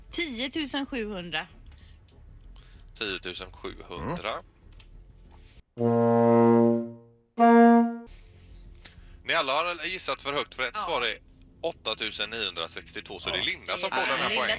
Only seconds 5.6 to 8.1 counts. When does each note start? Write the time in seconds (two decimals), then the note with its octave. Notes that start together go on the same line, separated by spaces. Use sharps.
5.80 A#2
7.40 A#3